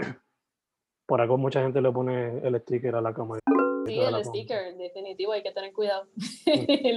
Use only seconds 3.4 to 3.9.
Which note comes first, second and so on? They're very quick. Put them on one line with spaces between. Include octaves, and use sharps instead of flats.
C#4 A4 F#4 B4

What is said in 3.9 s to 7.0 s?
Sí, el sticker, definitivo, hay que tener cuidado. Mm.